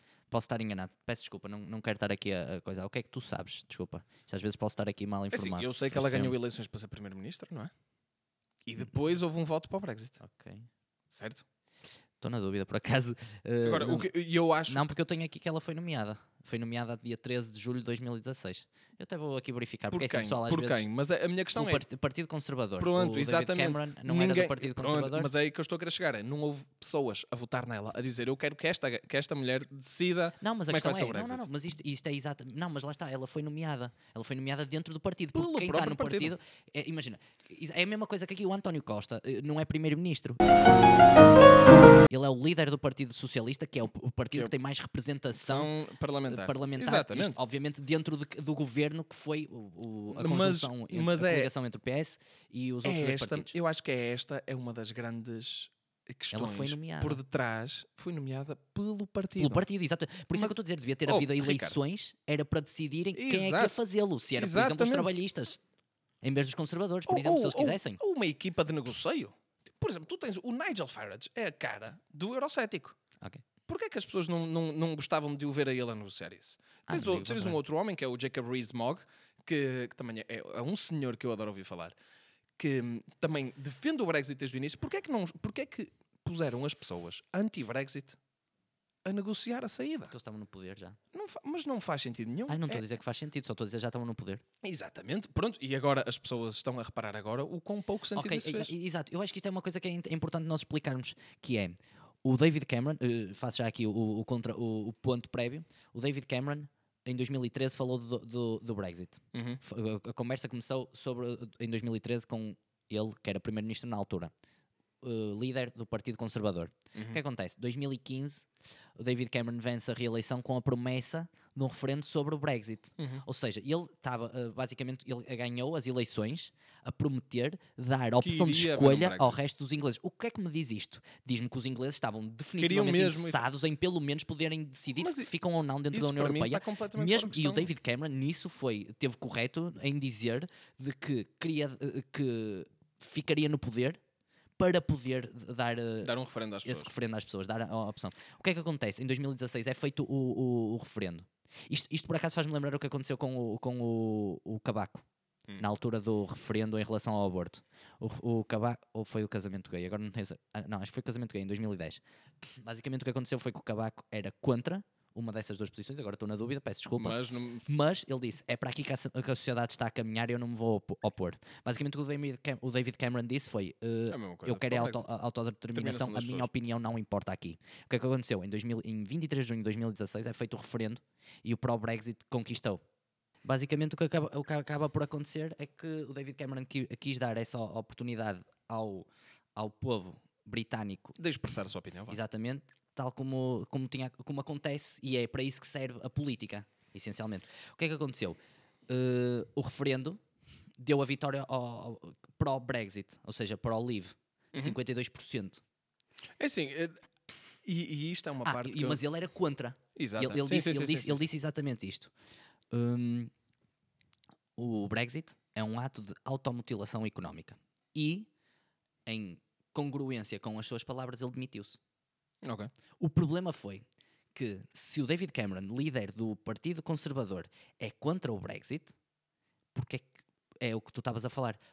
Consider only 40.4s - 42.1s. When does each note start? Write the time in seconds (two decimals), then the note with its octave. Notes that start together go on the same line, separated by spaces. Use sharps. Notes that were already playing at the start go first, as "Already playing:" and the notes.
Already playing: G#2 F3 G#3 F#5
40.48 F5
40.65 A#2 F#3 A#3 F#5
40.83 G#5
40.99 F5
41.16 G#2 D#3 A#3 D#5
41.36 C5
41.41 C#5
41.66 C2 C3 D#3 G#3 C5
41.83 A#4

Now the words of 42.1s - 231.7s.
Ele é o líder do Partido Socialista, que é o, o partido Que que, é- tem mais representação São parlamentar. parlamentar. Exatamente. Isto, obviamente, dentro de- do governo que foi o, o- a Mas- conjunção, entre- mas a é- coligação entre o PS e os outros é dois esta, partidos. eu acho que é esta é uma das grandes questões por detrás foi nomeada pelo partido. Pelo partido, exato. Por isso é Mas- que eu estou a dizer, devia ter Oh, havido Ricardo. eleições, era para decidirem quem é que ia Exato. fazê-lo. Se era, por exemplo, os trabalhistas, em vez dos conservadores, por Ou- exemplo, ou, se eles ou- quisessem. Ou uma equipa de negocio. Por exemplo, tu tens o Nigel Farage, é a cara do Eurocético. Ok. Porquê é que as pessoas não, não, não gostavam de o ver a ele a negociar isso? Ah, tens o- tens um contrário. outro homem que é o Jacob Rees-Mogg, que, que também é, é um senhor que eu adoro ouvir falar, que hum, também defende o Brexit desde o início. Porquê é que, não, porquê é que puseram as pessoas anti-Brexit a negociar a saída. Porque eles estavam no poder já. Não mas não faz sentido nenhum. Ai, não estou É- a dizer que faz sentido, só estou a dizer que já estavam no poder. Exatamente. Pronto, e agora as pessoas estão a reparar agora o quão pouco sentido Ok, isso fez. exato. Eu acho que isto é uma coisa que é é importante nós explicarmos, que é o David Cameron, eh, faço já aqui o, o contra, o, o ponto prévio, o David Cameron em 2013 falou do, do, do Brexit. Uhum. A conversa começou sobre em 2013 com ele, que era primeiro-ministro na altura, eh, líder do Partido Conservador. O que acontece? 2015, o David Cameron vence a reeleição com a promessa de um referendo sobre o Brexit. Ou seja, ele estava, eh, basicamente, ele ganhou as eleições a prometer dar a opção de escolha ao resto dos ingleses. O que é que me diz isto? Diz-me que os ingleses estavam definitivamente interessados em pelo menos poderem decidir Mas se ficam ou não dentro da isso União Europeia. Mesmo, e o. David Cameron nisso foi, teve correto em dizer de que queria eh, que ficaria no poder para poder dar, eh, Dar um referendo às esse pessoas. referendo às pessoas, dar a, a opção. O que é que acontece? Em 2016 é feito o, o- o referendo. Isto, isto por acaso faz-me lembrar o que aconteceu com o, com o, o Cabaco. Hum. Na altura do referendo em relação ao aborto. O, o Cabaco, ou foi o casamento gay? Agora não tenho ah, Não, acho que foi o casamento gay em 2010. Basicamente o que aconteceu foi que o Cabaco era contra uma dessas duas posições, agora estou na dúvida, peço desculpa. Mas não- Mas ele disse: é para aqui que a, que a sociedade está a caminhar e eu não me vou opo- opor. Basicamente, o que o David, Cameron disse foi: uh, É eu quero é auto, a- autodeterminação, Determinação a minha pessoas. opinião não importa aqui. O que é que aconteceu? Em, 2000, em 23 de junho de 2016 é feito o referendo e o pró-Brexit conquistou. Basicamente, o que, acaba, o que acaba por acontecer é que o David Cameron qui- quis dar essa oportunidade ao, ao povo britânico de expressar a sua opinião. vá. Exatamente, tal como, como, tinha, como acontece e é para isso que serve a política, essencialmente. O que é que aconteceu? Eh, o referendo deu a vitória ao, ao, para o Brexit, ou seja, para o Leave, Uhum. 52%. É assim, é- e, e isto é uma Ah, parte e- que eu- mas ele era contra. Exato. Ele, ele Sim, disse, sim, ele, sim, disse, sim, ele disse exatamente isto. Hum, o Brexit é um ato de automutilação económica. E, em congruência com as suas palavras, ele demitiu-se. Ok. O problema foi que se o David Cameron, líder do Partido Conservador, é contra o Brexit, porque é, que- é o que tu estavas a falar,